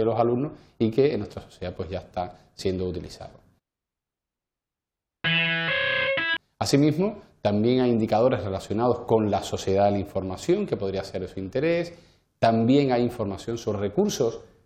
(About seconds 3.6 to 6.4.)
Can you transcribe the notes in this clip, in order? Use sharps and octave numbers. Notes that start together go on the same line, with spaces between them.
E3
C5 C#5
E4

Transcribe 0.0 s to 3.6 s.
de los alumnos y que en nuestra sociedad pues ya está siendo utilizado.